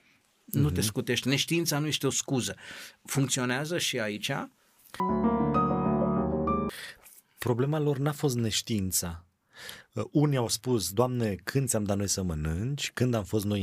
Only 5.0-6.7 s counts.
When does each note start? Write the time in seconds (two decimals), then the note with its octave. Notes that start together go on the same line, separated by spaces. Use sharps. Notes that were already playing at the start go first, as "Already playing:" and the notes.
Already playing: F#3 B5
5.09 D2
5.24 A#3
5.40 D3
5.54 F#3 D#6
5.70 F#3
5.86 D2
6.01 F#3
6.16 D#2
6.32 D#2
6.47 G#3 D6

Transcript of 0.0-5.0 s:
Nu mm-hmm. te mhm. scutește. Neștiința nu este o scuză. Funcționează și aici?